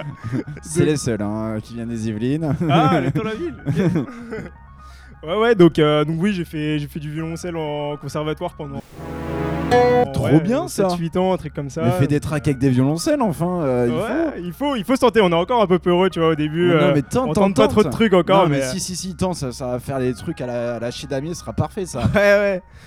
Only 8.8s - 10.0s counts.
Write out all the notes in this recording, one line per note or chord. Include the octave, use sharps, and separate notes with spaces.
D#2 C#3 E3
G#2 D#3 B3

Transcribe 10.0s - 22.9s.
Mais trop ouais, bien, ça. 7-8 ans, un truc comme ça. Mais fais des tracks avec des violoncelles enfin. euh, il faut. ouais, il faut, il faut se tenter. On est encore un peu peureux, tu vois, au début. Non, euh, mais tente, on tente, tente pas trop de trucs encore, Non, mais, mais. si, si, si, tente, ça, ça va faire des trucs à la, à la ce sera parfait ça. Ouais, ouais.